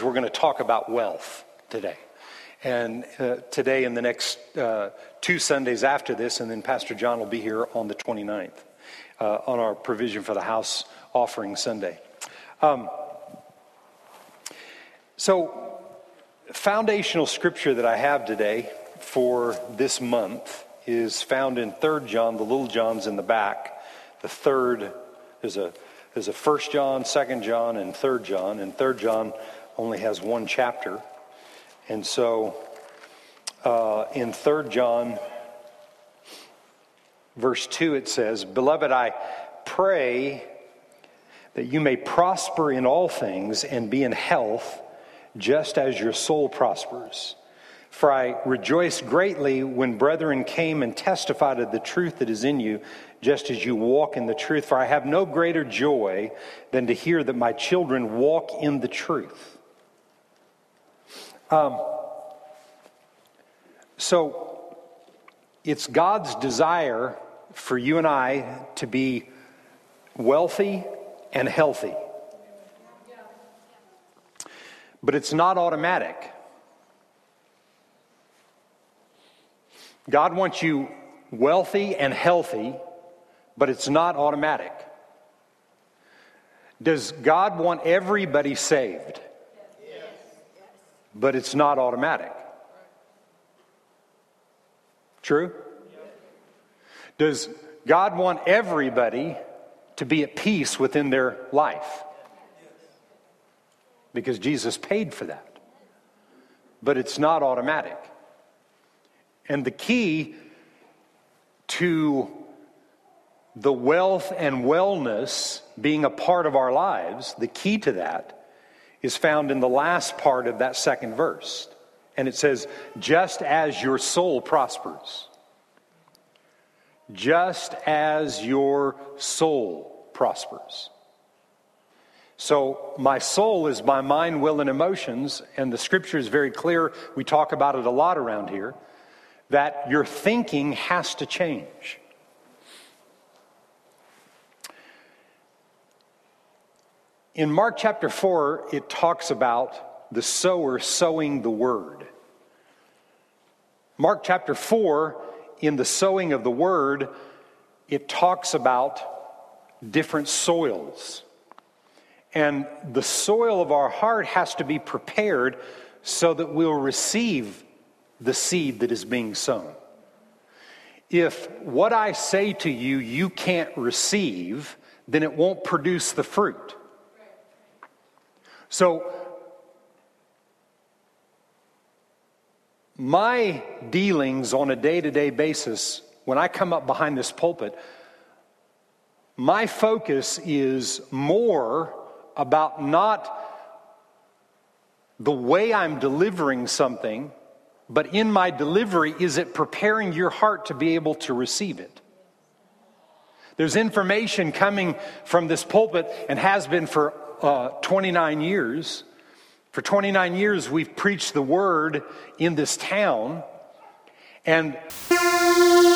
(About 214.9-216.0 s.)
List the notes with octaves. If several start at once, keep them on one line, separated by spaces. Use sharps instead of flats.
F4